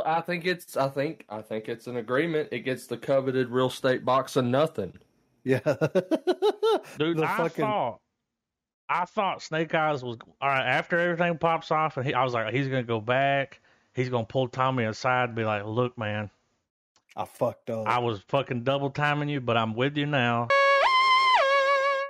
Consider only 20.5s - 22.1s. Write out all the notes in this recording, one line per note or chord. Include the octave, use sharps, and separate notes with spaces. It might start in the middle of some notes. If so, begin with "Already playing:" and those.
Already playing: C#5
C6
C#5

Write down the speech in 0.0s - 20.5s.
I think it's. I think. I think it's an agreement. It gets the coveted real estate box of nothing. Yeah. dude, The I fucking- thought, I thought Snake Eyes was all right after everything pops off, and he, I was like, he's gonna go back. He's gonna pull Tommy aside, and be like, "Look, man, I fucked up. I was fucking double timing you, but I'm with you now.